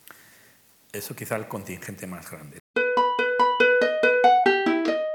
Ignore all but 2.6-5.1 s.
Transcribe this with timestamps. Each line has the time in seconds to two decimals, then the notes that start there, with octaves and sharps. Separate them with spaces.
2.76 B4
2.97 B5
3.19 B4
3.39 B5
3.60 B4
3.81 D#5
4.03 B4
4.24 F#5
4.46 G4
4.66 E4
4.88 D#5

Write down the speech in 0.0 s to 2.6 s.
Eso quizá el contingente más grande.